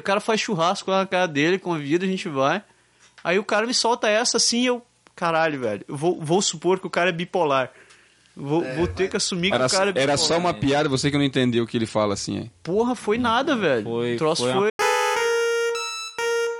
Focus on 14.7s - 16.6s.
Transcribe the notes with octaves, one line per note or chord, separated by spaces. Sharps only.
G#4 A4 B4
A#4
E6
A#4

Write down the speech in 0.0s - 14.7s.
O cara faz churrasco lá na casa dele, convida, a gente vai. Aí o cara me solta essa assim e eu. Caralho, velho. Eu vou, vou supor que o cara é bipolar. Vou, vou ter que assumir que Era, o cara é era só uma piada, você que não entendeu o que ele fala assim. É. Porra, foi nada, velho. Foi, o troço foi, foi.